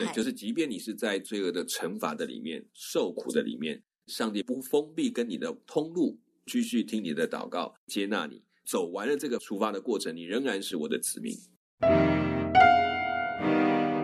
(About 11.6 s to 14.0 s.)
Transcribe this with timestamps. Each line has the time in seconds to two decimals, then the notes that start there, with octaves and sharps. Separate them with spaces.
11.83 F2 C3 D#3 G3 A#3 E5
12.55 F#5
12.60 F5
13.40 D#3 G3 B3